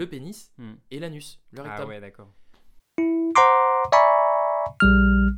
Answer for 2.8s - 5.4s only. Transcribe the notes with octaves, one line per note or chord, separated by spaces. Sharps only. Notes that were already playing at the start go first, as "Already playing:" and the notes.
E4
C5 F#5 A#5 C6 D6
D5 E5 G#5 A#5 B5 C#6
A#1 G3 F6